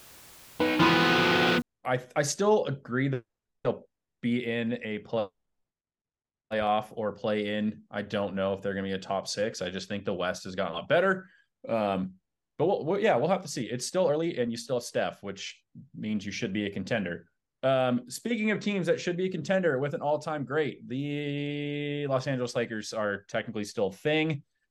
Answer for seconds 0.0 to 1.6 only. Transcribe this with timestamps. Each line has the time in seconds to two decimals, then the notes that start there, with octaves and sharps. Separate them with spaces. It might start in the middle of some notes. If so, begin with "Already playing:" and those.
0.60 B3 D#4 B4
0.80 E3 F3 B3 F#4 A4 B5 C6